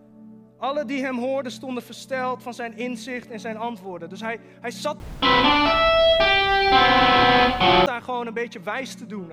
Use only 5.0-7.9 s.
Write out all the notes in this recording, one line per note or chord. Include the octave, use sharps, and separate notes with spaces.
C4 B4
D4
E5
G4
B3 C4
F3 F#3